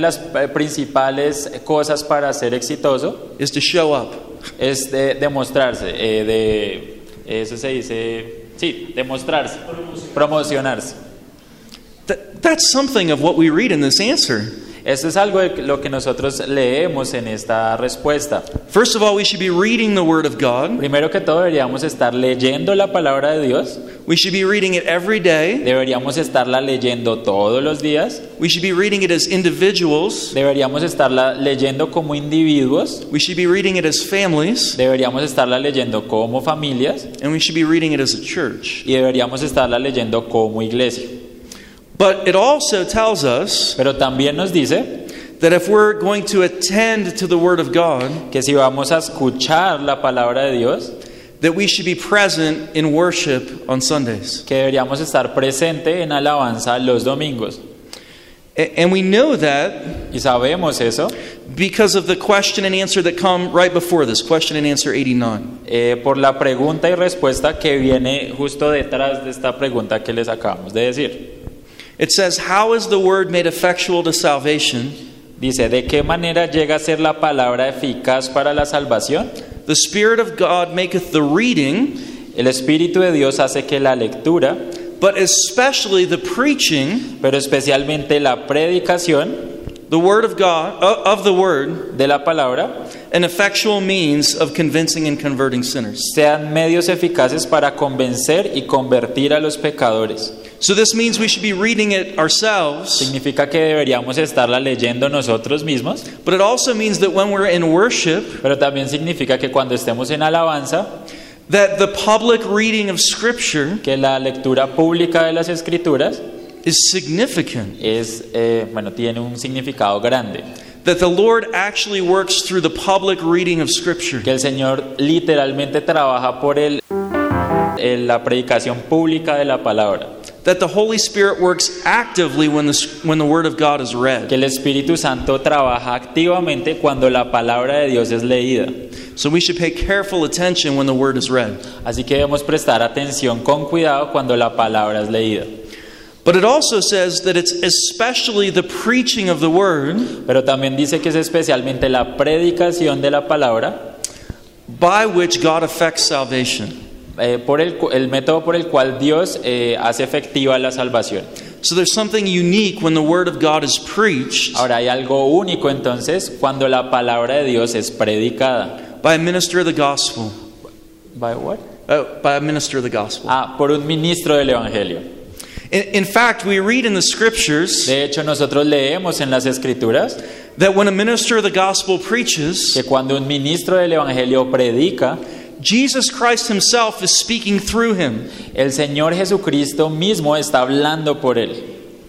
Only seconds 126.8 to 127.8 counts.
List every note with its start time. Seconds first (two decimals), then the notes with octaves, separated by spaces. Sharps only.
126.91 G3
127.11 D4 F4
127.31 F2
127.50 E3 G3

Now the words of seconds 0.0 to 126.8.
las eh, principales cosas para ser exitoso is to show up. es de demostrarse, eh, de eso se dice, sí, demostrarse, promocionarse. That, that's something of what we read in this answer. Esto es algo de lo que nosotros leemos en esta respuesta. First of all, we should be reading the Word of God. Primero que todo deberíamos estar leyendo la palabra de Dios. We should be reading it every day. Deberíamos estarla leyendo todos los días. We should be reading it as individuals. Deberíamos estarla leyendo como individuos. We should be reading it as families. Deberíamos estarla leyendo como familias. And we should be reading it as a church. Y deberíamos estarla leyendo como iglesia. But it also tells us Pero también nos dice that if we're going to attend to the Word of God, que si vamos a escuchar la palabra de Dios, that we should be present in worship on Sundays. que deberíamos estar presente en alabanza los domingos. A- And we know that Y sabemos eso because of the question and answer that come right before this, question and answer 89. eh, por la pregunta y respuesta que viene justo detrás de esta pregunta que les acabamos de decir. It says, How is the Word made effectual to salvation? Dice, ¿de qué manera llega a ser la palabra eficaz para la salvación? The Spirit of God maketh the reading, El Espíritu de Dios hace que la lectura, but especially the preaching, pero especialmente la predicación the Word of God, uh, of the Word, de la palabra, an effectual means of convincing and converting sinners. sean medios eficaces para convencer y convertir a los pecadores. So this means we should be reading it ourselves, Significa que deberíamos estarla leyendo nosotros mismos, but it also means that when we're in worship, pero también significa que cuando estemos en alabanza, that the public reading of Scripture que la lectura pública de las escrituras is significant. es, eh, bueno, tiene un significado grande. That the Lord actually works through the public reading of Scripture. Que el Señor literalmente trabaja por el-